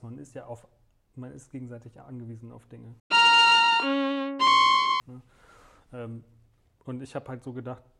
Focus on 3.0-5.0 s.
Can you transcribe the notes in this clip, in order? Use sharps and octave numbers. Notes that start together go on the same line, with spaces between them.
A#5 F6
C#4
C6 C#6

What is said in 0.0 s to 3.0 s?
Man ist ja auf, man ist gegenseitig angewiesen auf Dinge.